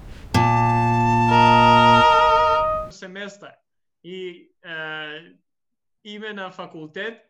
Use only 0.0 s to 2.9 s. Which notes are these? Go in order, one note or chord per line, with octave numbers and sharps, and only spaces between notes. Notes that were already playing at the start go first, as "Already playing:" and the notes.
A#2 A5
A#4 D#5